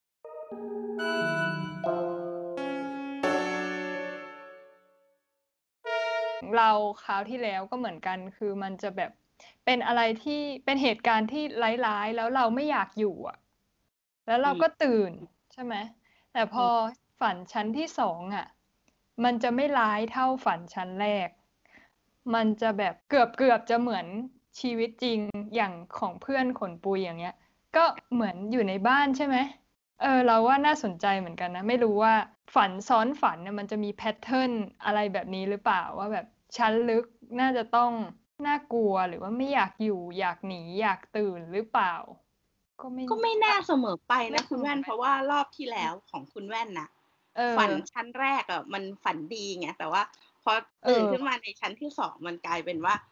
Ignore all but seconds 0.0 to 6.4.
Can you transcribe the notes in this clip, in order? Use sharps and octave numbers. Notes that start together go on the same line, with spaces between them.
A#4 D#5
A#3 G4 G#4
E4 F#6
D#3 F#3
F3 E5
C#4
F#3 D4 A4 C#5
A4 A#4 E5